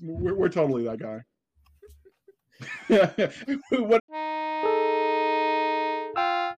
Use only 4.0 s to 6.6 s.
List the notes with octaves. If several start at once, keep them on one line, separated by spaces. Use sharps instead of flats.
D#4
G#4 A4
F4 G5 E6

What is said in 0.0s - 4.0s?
we're, we're totally that guy. what